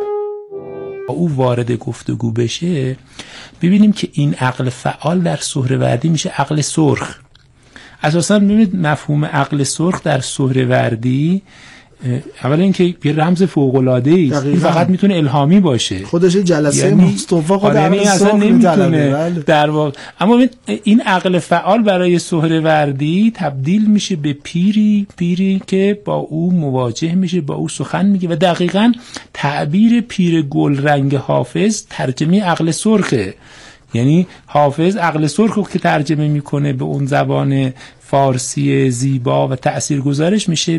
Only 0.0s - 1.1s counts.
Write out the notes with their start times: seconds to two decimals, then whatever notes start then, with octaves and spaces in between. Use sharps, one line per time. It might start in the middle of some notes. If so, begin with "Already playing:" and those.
Already playing: G#4
0.51 F#1 E2 C#3 E3 G4